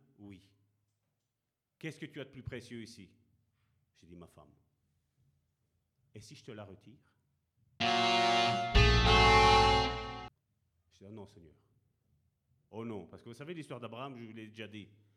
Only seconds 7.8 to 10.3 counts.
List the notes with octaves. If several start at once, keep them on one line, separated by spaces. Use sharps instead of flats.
A#2 F#3 F5
A#1 G#2 A3 G#4
F#3 A3 C4 G#5